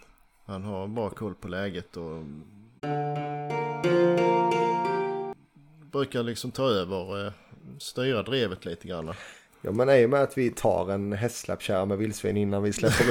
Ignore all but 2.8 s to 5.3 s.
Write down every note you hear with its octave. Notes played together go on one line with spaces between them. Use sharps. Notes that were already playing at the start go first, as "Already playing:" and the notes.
D3
D3
A#3
F3
A#3
A#3
G4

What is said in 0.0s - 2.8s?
Han har bra koll på läget och